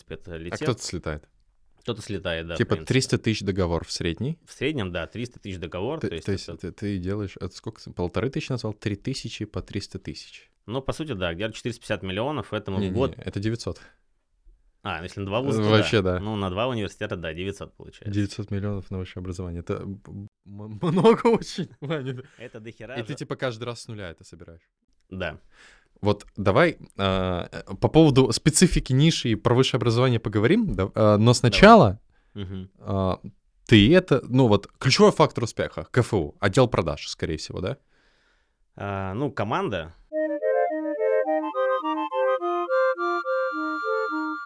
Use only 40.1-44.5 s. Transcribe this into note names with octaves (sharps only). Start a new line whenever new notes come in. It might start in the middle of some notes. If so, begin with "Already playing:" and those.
D#4 D#5
D5
A4 C5 D#5
D5 F5
D#4 D#5
D5
A4 C5 D#5
D#5
D#4 D#5 G5
A5 C6
G4 C5 C6 D#6
C6 D#6
D#4 A#5 D6
A5 C6
G4 C5 A5 C6
C6 D#6
F4 C6 D#6
C5 D6 F6
F4 D6 F6
C5 D6 F6
D#4
A4 C5
D#4